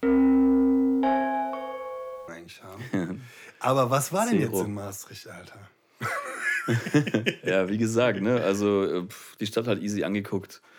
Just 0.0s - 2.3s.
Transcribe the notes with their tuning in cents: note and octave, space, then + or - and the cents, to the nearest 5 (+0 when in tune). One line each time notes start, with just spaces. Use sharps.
C4 +20 A#4 +0
C5 +30 E5 +0 G#5 +0
C5 -25 C#6 +0